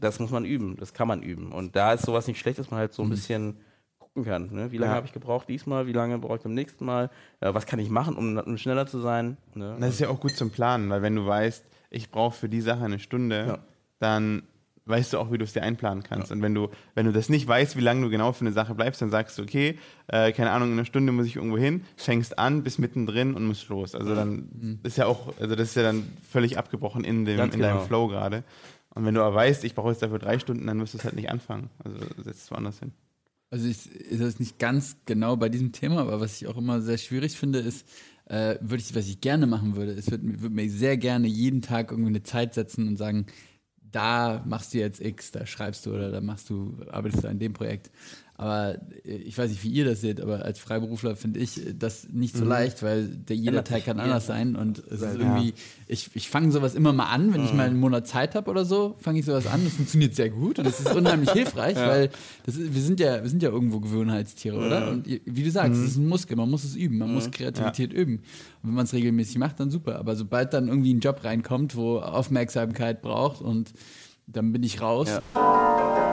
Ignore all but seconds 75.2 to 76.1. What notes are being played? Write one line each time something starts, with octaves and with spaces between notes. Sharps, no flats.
D3 G3 A#3 B3
F4 A#5
G3 C5 D#5 G5
C#3 F3 G#4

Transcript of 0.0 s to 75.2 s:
das muss man üben, das kann man üben. Und da ist sowas nicht schlecht, dass man halt so ein bisschen gucken kann. Ne? Wie lange Ja. habe ich gebraucht diesmal, wie lange brauche ich beim nächsten Mal, äh, was kann ich machen, um, um schneller zu sein. Ne? Das ist ja auch gut zum Planen, weil wenn du weißt, ich brauche für die Sache eine Stunde, Ja. dann weißt du auch, wie du es dir einplanen kannst. Und wenn du, wenn du das nicht weißt, wie lange du genau für eine Sache bleibst, dann sagst du, okay, äh, keine Ahnung, in einer Stunde muss ich irgendwo hin, fängst an, bist mittendrin und musst los. Also dann ist ja auch, also das ist ja dann völlig abgebrochen in dem, Ganz in deinem genau. Flow gerade. Und wenn du aber weißt, ich brauche jetzt dafür drei Stunden, dann wirst du es halt nicht anfangen. Also setzt es woanders hin. Also ich, ist das nicht ganz genau bei diesem Thema, aber was ich auch immer sehr schwierig finde, ist, äh, würde ich, was ich gerne machen würde, ist, würde würd mir sehr gerne jeden Tag irgendwie eine Zeit setzen und sagen, da machst du jetzt X, da schreibst du oder da machst du, arbeitest du an dem Projekt. Aber äh, ich weiß nicht, wie ihr das seht, aber als Freiberufler finde ich äh, das nicht so leicht, weil der, jeder sich kann anders ja. sein und es ist Ja. irgendwie, ich, ich fange sowas immer mal an, wenn ich mal einen Monat Zeit habe oder so, fange ich sowas an, das funktioniert sehr gut und das ist unheimlich hilfreich, weil das ist, wir sind ja, wir sind ja irgendwo Gewohnheitstiere, oder? Und ihr- wie du sagst, es ist ein Muskel, man muss es üben, man muss Kreativität üben. Und wenn man es regelmäßig macht, dann super. Aber sobald dann irgendwie ein Job reinkommt, wo Aufmerksamkeit braucht und dann bin ich raus Ja.